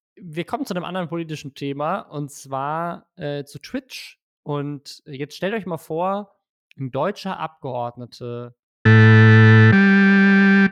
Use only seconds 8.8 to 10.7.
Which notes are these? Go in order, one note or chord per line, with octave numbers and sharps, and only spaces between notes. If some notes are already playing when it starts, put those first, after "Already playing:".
A2
G3